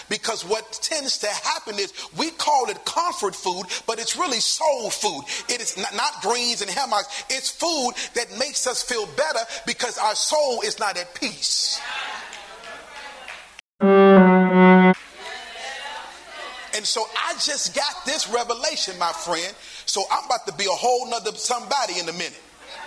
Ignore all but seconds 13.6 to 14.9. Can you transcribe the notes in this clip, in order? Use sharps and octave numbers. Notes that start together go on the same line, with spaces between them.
G3
F#3
F#3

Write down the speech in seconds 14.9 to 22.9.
And so I just got this revelation, my friend. So I'm about to be a whole nother somebody in a minute.